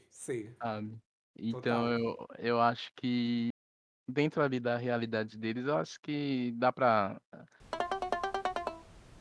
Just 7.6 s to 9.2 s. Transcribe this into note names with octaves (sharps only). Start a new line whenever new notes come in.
E4
F4
G4
F#4
F4
G4
G4
F#4
F4
E4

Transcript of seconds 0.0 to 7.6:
sim. sabe. Então Total. eu eu acho que dentro ali da realidade deles, eu acho que dá pra